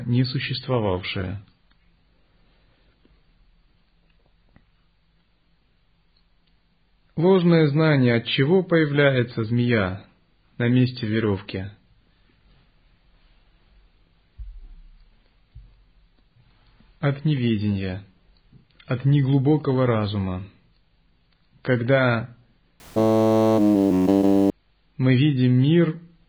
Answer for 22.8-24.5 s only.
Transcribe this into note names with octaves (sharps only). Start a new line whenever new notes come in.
A2
G#2
G2
F#2
G2
G2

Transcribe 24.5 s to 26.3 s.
мы видим мир